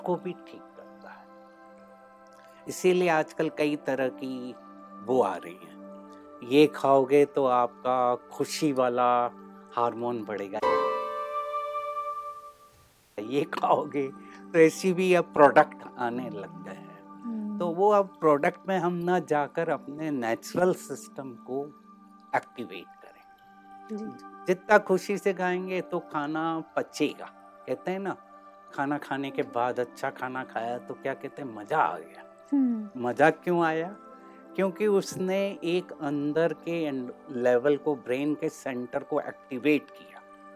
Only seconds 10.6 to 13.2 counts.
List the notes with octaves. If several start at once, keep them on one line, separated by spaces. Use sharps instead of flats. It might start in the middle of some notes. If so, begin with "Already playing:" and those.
A4 C5 D5 B5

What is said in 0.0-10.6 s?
को भी ठीक करता है। इसीलिए आजकल कई तरह की वो आ रही हैं। ये खाओगे तो आपका खुशी वाला हार्मोन बढ़ेगा